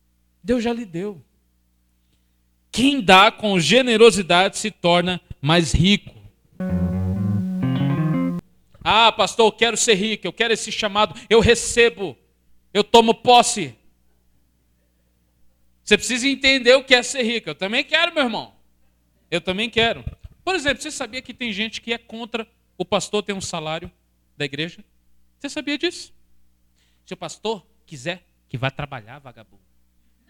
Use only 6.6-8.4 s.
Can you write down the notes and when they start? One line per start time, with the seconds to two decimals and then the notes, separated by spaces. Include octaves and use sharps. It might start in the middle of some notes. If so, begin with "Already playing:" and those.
Already playing: F#3
6.69 F2
6.93 F#2
7.16 G#2
7.62 C3 F3
7.75 C#3 F#3
7.90 F3
7.97 D#3
8.14 C4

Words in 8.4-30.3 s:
Ah, pastor, eu quero ser rico, eu quero esse chamado, eu recebo, eu tomo posse. Você precisa entender o que é ser rico. Eu também quero, meu irmão. Eu também quero. Por exemplo, você sabia que tem gente que é contra o pastor ter um salário da igreja? Você sabia disso? Se o pastor quiser que vá trabalhar, vagabundo.